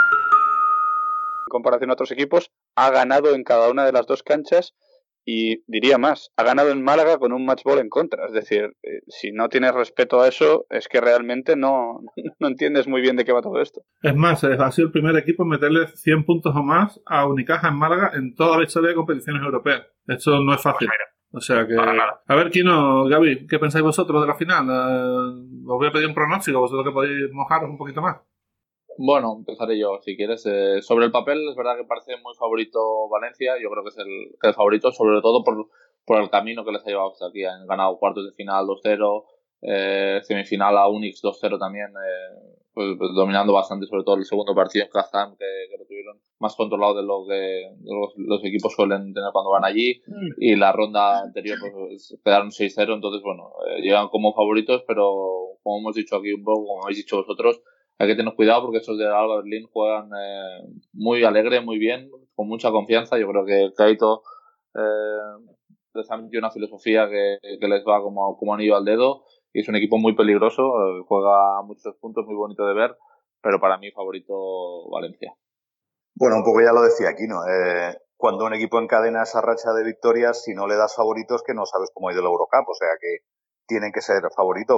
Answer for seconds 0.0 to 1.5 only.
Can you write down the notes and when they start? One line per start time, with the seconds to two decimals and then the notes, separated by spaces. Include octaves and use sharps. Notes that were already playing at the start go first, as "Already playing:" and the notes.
Already playing: F6
0.12 E6
0.32 D#6